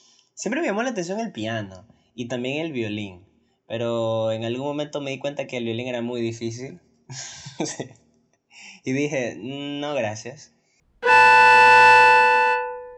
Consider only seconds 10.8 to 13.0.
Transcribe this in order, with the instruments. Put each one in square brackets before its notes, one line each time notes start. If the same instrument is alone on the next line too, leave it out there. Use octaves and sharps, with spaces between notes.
[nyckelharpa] B4 A5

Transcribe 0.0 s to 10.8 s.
siempre me llamó la atención el piano y también el violín. Pero en algún momento me di cuenta que el violín era muy difícil. Y dije, no, gracias.